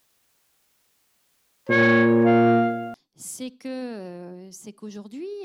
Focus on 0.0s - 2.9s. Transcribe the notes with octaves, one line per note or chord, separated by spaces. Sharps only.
A#2 C#5
F5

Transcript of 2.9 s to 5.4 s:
c'est c'est